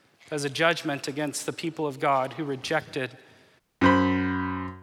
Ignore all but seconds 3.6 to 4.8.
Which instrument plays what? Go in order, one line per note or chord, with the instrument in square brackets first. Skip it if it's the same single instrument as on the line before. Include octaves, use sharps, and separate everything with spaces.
[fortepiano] F#2 C5 B5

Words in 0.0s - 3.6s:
as a judgment against the people of God who rejected